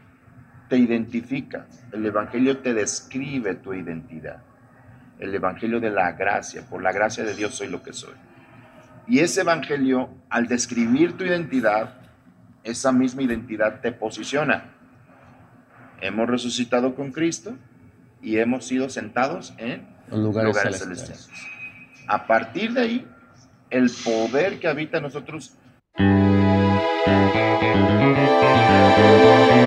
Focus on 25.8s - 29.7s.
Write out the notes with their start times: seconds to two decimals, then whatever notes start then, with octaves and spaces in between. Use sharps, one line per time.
25.99 G2 E4 G#4 B4
27.07 G2
27.35 A2
27.62 A2
27.74 G2
27.89 G#2
28.01 C#3
28.15 C#3 C4 E4 A4 D5 G5
28.42 C3
28.55 A#2
28.69 G2
28.97 G#2
29.24 A#2
29.50 B2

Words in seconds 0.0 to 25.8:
te identifica, el Evangelio te describe tu identidad. El Evangelio de la gracia, por la gracia de Dios soy lo que soy. Y ese Evangelio, al describir tu identidad, esa misma identidad te posiciona. Hemos resucitado con Cristo y hemos sido sentados en lugares, celestiales. A partir de ahí, el poder que habita en nosotros,